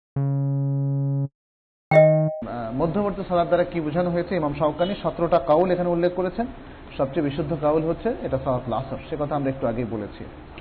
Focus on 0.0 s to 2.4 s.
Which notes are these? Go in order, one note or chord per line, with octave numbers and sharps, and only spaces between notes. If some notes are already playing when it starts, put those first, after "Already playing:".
C#3
D#3 D#5 E5 G5